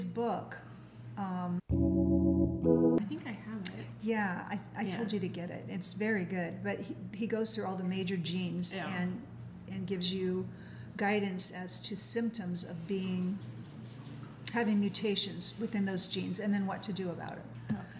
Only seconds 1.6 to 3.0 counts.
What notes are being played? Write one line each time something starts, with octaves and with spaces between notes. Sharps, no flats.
E2 B2 F#3 C#4 E4
E3 B3 E4 G#4 B4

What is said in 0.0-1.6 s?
book, um,